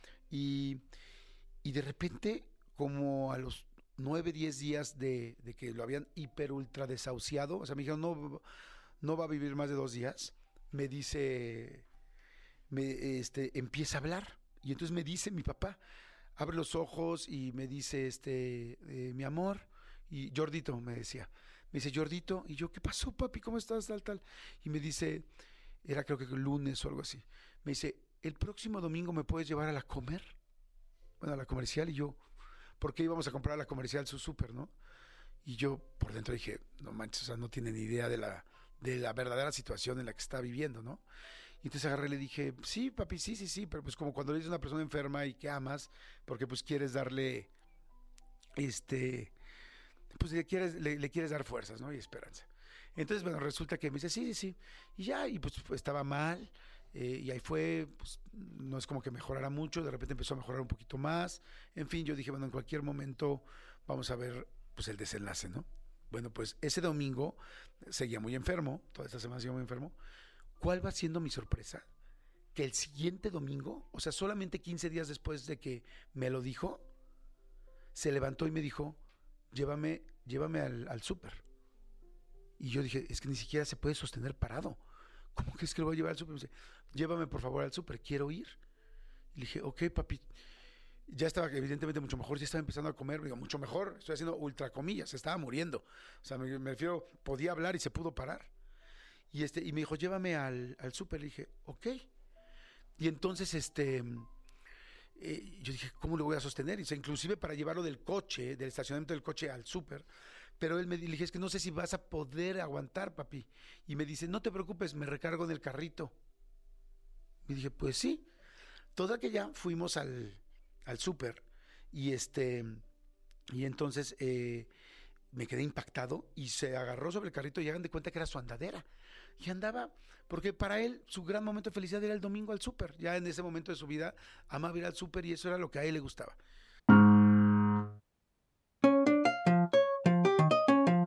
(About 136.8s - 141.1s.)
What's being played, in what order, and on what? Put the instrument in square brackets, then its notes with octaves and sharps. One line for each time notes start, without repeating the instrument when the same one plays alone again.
[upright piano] G#2 C#6 F6
[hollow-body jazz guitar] C#4
D4
F5
F3
C#5
F3
G4
D#3
D#5
C#4
F3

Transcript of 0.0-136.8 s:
Y, y de repente, como a los nueve, diez días de, de, que lo habían hiper ultra desahuciado, o sea, me dijeron, no, no va a vivir más de dos días, me dice, me, este, empieza a hablar. Y entonces me dice mi papá, abre los ojos y me dice, este, eh, mi amor, y Jordito me decía, me dice, Jordito, y yo, ¿qué pasó, papi? ¿Cómo estás? Tal, tal. Y me dice, era creo que lunes o algo así, me dice, ¿el próximo domingo me puedes llevar a la comer? Bueno, a la comercial, y yo, ¿por qué íbamos a comprar a la comercial su súper, no? Y yo por dentro dije, no manches, o sea, no tiene ni idea de la, de la verdadera situación en la que está viviendo, ¿no? Y entonces agarré y le dije, sí, papi, sí, sí, sí, pero pues como cuando le dices a una persona enferma y que amas, porque pues quieres darle, este, pues le quieres, le, le quieres dar fuerzas, ¿no? Y esperanza. Entonces, bueno, resulta que me dice, sí, sí, sí. Y ya, y pues estaba mal, eh, y ahí fue, pues no es como que mejorara mucho, de repente empezó a mejorar un poquito más. En fin, yo dije, bueno, en cualquier momento vamos a ver pues el desenlace, ¿no? Bueno, pues ese domingo seguía muy enfermo, toda esta semana seguía muy enfermo. ¿Cuál va siendo mi sorpresa? Que el siguiente domingo, o sea, solamente 15 días después de que me lo dijo, se levantó y me dijo, llévame, llévame al, al súper. Y yo dije, es que ni siquiera se puede sostener parado. ¿Cómo crees que lo voy a llevar al súper? Me dice, llévame por favor al súper, quiero ir. Y le dije, ok, papi. Ya estaba evidentemente mucho mejor, ya estaba empezando a comer, digo, mucho mejor, estoy haciendo ultra comillas, estaba muriendo. O sea, me, refiero, podía hablar y se pudo parar. Y, este, y me dijo, llévame al, al súper. Le dije, ok. Y entonces, este, eh, yo dije, ¿cómo lo voy a sostener? Y inclusive para llevarlo del coche, del estacionamiento del coche al súper. Pero él me le dije, es que no sé si vas a poder aguantar, papi. Y me dice, no te preocupes, me recargo en el carrito. Y dije, pues sí. Toda que ya fuimos al, al súper y este, y entonces eh, me quedé impactado y se agarró sobre el carrito y hagan de cuenta que era su andadera. Y andaba, porque para él su gran momento de felicidad era el domingo al súper. Ya en ese momento de su vida amaba ir al súper y eso era lo que a él le gustaba.